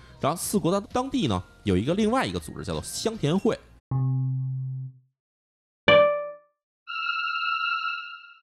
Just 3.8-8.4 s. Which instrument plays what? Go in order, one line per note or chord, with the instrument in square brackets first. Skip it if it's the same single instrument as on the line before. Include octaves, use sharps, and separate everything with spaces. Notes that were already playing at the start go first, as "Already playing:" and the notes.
[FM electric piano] C3
[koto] D5
[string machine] E6 F6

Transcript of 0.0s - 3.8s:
然后四国的当地呢，有一个另外一个组织叫做香田会。